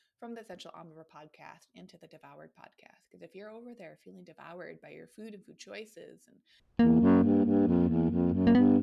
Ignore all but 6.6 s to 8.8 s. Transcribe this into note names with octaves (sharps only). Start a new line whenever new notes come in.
E2 A#3
F#2
G2
G2
F2
E2
F2
F#2
A#3
G2 B3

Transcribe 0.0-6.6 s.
from the Essential Omnivore podcast into the Devoured podcast. Because if you're over there feeling devoured by your food and food choices and